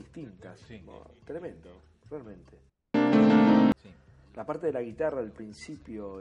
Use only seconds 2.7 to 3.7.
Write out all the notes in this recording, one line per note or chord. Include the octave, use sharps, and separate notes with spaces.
C3 A#3 D4
D4
D#3 A3 C4
C2 A#3 D4
C3 C4 D#4